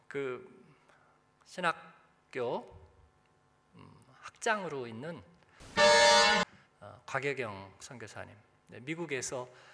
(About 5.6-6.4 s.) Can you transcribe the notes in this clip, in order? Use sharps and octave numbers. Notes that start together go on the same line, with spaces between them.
G#3 A4 A#4 D5